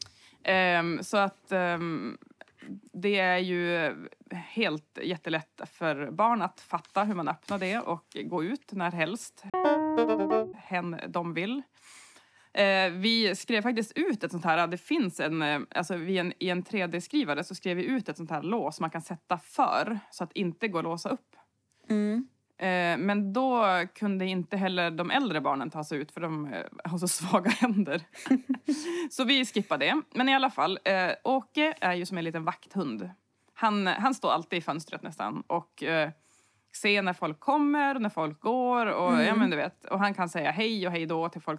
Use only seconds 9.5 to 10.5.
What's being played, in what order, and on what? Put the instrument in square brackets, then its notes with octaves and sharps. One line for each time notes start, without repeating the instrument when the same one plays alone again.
[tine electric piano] F#4
[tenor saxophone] D4 [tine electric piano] D#4
[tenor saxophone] A#3
A3
G3
[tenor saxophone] A3 [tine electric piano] F#4